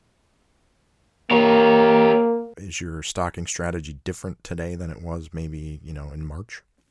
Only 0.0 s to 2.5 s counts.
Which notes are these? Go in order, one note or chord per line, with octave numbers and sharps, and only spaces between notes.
A#3 G4 C#5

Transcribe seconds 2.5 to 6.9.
Is your stocking strategy different today than it was maybe, you know, in March?